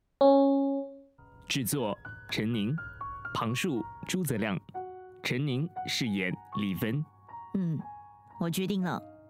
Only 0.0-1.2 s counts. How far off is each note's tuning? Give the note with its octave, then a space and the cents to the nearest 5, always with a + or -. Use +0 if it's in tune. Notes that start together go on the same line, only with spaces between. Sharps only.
C#4 -10